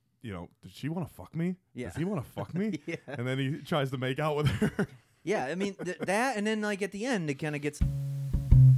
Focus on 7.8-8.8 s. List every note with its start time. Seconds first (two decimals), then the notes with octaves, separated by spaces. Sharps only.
7.81 C#3
8.33 C#3
8.51 C3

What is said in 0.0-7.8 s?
You know, does she want to fuck me? Yeah. Does he want to fuck me? Yeah. And then he tries to make out with her. Yeah, I mean th- that, and then like at the end, it kind of gets